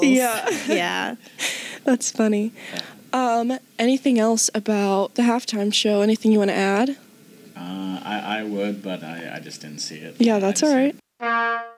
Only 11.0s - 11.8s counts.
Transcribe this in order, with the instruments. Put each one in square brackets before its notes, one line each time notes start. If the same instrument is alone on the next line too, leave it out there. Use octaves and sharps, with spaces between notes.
[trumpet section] A#3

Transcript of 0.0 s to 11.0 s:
Yeah. yeah. That's funny. Um, anything else about the halftime show? Anything you want to add? Uh, I, I would, but I, I just didn't see it. Yeah, that's just- all right.